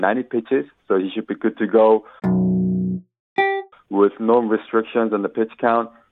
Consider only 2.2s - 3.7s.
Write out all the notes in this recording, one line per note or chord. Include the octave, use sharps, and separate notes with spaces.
B1 F#2
G4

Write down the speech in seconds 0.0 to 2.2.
90 pitches, so he should be good to go